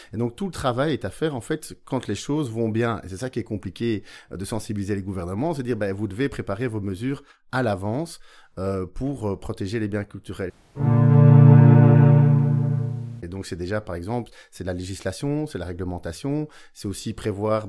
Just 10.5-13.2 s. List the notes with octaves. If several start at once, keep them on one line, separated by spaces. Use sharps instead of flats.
A#2 D3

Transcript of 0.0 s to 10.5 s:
Et donc tout le travail est à faire en fait quand les choses vont bien. Et c'est ça qui est compliqué euh, de sensibiliser les gouvernements, c'est dire ben, vous devez préparer vos mesures à l'avance euh, pour euh, protéger les biens culturels.